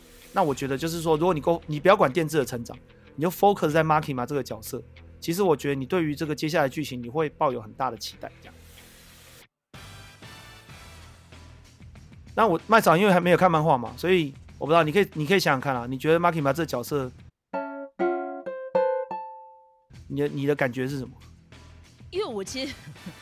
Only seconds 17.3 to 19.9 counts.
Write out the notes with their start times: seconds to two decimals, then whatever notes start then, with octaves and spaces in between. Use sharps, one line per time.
17.53 C#4 C#5 E5 A5
17.99 C#4 F4 E5 F#5
18.46 C5
18.75 B4 C5 A5
19.11 A5